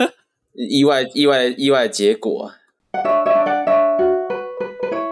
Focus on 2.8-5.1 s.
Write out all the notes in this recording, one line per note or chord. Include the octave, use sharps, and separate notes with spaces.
F#5
D4 C#5 E5
C#5 E5
D4
D5 F#5
D4 C#5 E5
F#4
B4
B4
B4
E4 C#5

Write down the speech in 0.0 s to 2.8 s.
意外、意外、意外的结果。